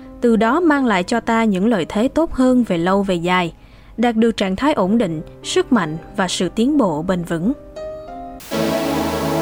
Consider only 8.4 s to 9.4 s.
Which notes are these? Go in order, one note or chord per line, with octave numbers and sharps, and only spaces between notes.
E2 D#3 A3 C#4 E4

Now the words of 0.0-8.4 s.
từ đó mang lại cho ta những lợi thế tốt hơn về lâu về dài, đạt được trạng thái ổn định, sức mạnh và sự tiến bộ bền vững.